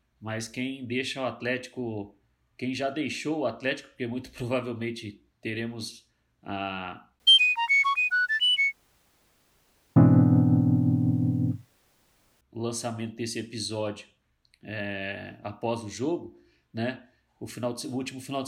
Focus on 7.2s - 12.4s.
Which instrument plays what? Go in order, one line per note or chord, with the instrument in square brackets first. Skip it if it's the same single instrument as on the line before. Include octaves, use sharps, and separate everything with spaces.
[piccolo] G7
D#7
A#5
C#7
C#6
D#7
F#6
A6
F#7
C#7
[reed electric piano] G#2 B2 E3 B3 C4 D4